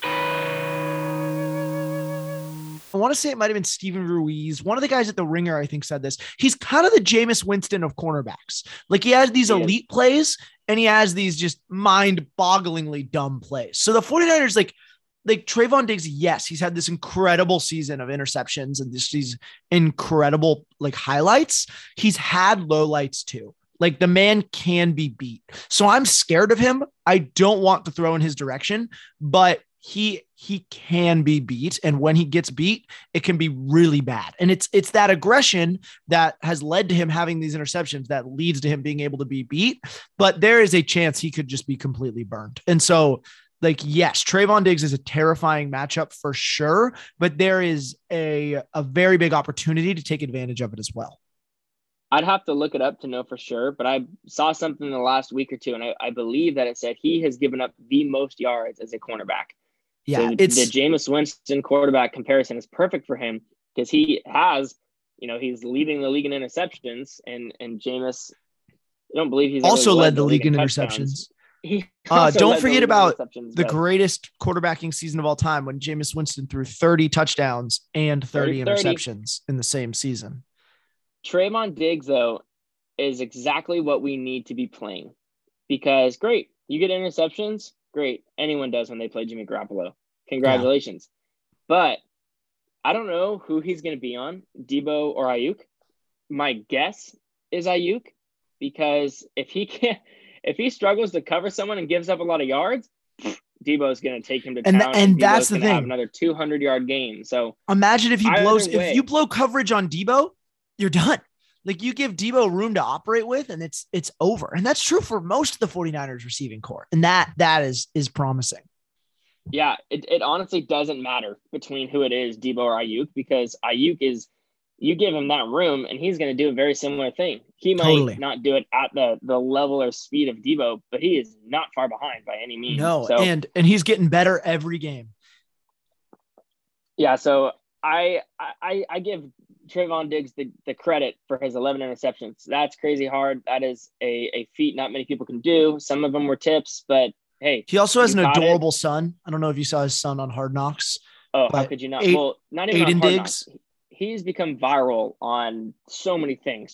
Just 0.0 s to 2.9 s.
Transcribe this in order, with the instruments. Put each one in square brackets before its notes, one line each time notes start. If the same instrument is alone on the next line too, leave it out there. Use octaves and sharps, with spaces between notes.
[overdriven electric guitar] D#3 B4 [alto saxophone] C#5